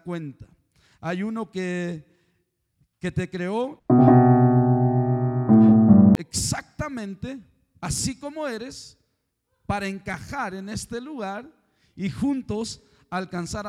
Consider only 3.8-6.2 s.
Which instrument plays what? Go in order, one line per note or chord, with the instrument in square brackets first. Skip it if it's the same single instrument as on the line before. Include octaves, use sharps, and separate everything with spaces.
[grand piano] B2
C3
B2
A2
A2
G2